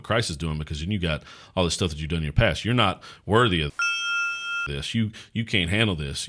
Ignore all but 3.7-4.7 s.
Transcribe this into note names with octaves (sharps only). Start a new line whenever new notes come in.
F6 E7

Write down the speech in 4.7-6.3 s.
this. You you can't handle this.